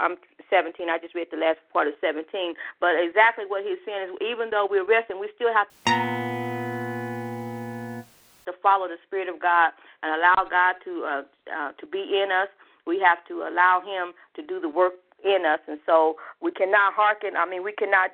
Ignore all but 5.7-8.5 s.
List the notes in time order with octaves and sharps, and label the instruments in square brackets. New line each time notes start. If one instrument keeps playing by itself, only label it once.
[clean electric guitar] A#2 B3 [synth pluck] A#5